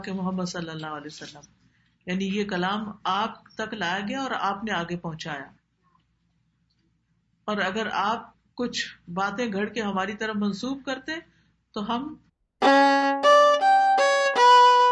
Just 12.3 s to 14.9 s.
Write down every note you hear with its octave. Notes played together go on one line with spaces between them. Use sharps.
C#4
D5
G5
C#5
B4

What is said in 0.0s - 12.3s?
کہ محمد صلی اللہ علیہ وسلم۔ یعنی یہ کلام آپ تک لایا گیا اور آپ نے آگے پہنچایا۔ اور اگر آپ کچھ باتیں گھڑ کے ہماری طرف منسوخ کرتے تو ہم